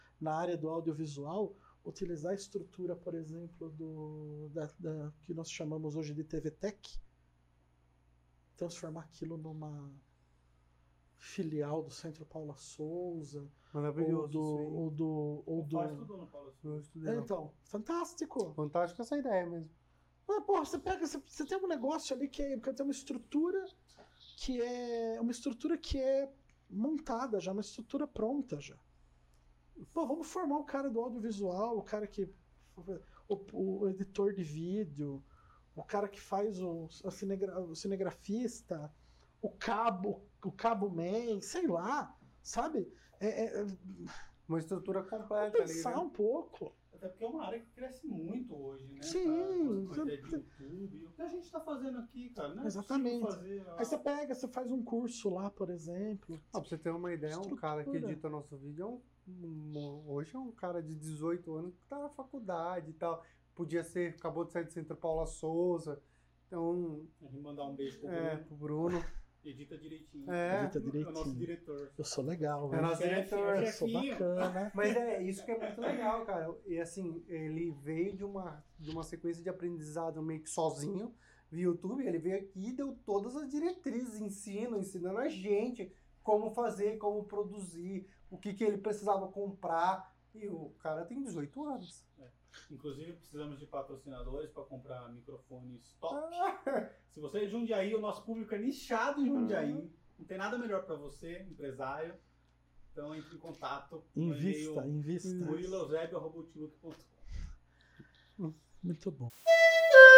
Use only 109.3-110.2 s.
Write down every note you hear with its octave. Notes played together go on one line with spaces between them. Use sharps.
E5
D5
C5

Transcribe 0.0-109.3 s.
na área do audiovisual utilizar a estrutura, por exemplo, do da, da- que nós chamamos hoje de TV Tech, transformar aquilo numa filial do Centro Paula Souza, ou Maravilhoso. do, ou do, ou do... Faz tudo no Paulo Souza. Eu estudei lá. Então, fantástico. Fantástico essa ideia mesmo. Mas, porra, você pega, você, você tem um negócio ali que, é, que tem uma estrutura que é uma estrutura que é montada já, uma estrutura pronta já. Pô, vamos formar o cara do audiovisual, o cara que o, o editor de vídeo, o cara que faz o, cinegra- o cinegrafista, o cabo, o cabo man, sei lá, sabe? É, é- Uma estrutura completa Vamos ali, pensar né? um pouco. Até porque é uma área que cresce muito hoje, né? Sim, cara? Com a ideia de você- YouTube. O que a gente tá fazendo aqui, cara? Não é Exatamente. Fazer, Aí você pega, você faz um curso lá, por exemplo. Ah, pra você ter uma ideia, um cara que Estrutura. edita nosso vídeo é um, um- hoje é um cara de 18 anos que tá na faculdade e tal. Podia ser, acabou de sair do Centro Paula Souza. Então, A gente mandar um beijo pro é, Bruno. pro Bruno. Edita direitinho. É. Edita É o nosso direitinho. diretor. Eu sou legal, É velho. nosso diretor. é Eu sou bacana. Mas é isso que é muito legal, cara. E assim, ele veio de uma, de uma sequência de aprendizado meio que sozinho via YouTube. Ele veio aqui e deu todas as diretrizes, ensino, ensinando a gente como fazer, como produzir, o que, que ele precisava comprar. E o cara tem 18 anos. Inclusive, precisamos de patrocinadores para comprar microfones top. Se você é de Jundiaí, o nosso público é nichado em Jundiaí. Não tem nada melhor para você, empresário. Então, entre em contato. Invista, invista. muriloeusebio.com. Muito bom.